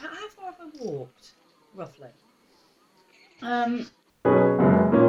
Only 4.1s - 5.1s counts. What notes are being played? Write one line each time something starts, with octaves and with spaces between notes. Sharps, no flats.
B2 F#3 C#4 G#4 B4
F#1 F#2 C#3 G#3 B3
A#2 A#3 C#4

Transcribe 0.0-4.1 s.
How, how far have I walked, roughly? Um,